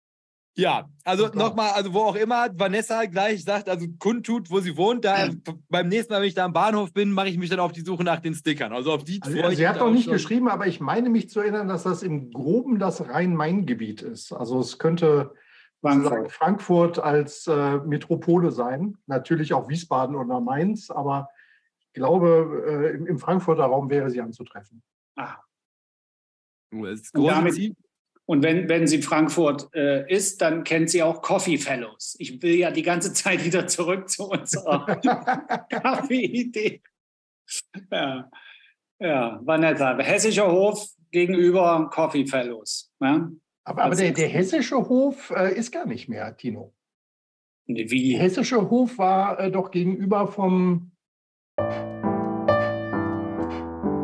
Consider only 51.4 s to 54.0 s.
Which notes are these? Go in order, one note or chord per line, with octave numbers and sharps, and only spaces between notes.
A1 D5
A2 E3 G3
A1 D5
G2 E3
E2
D3 G3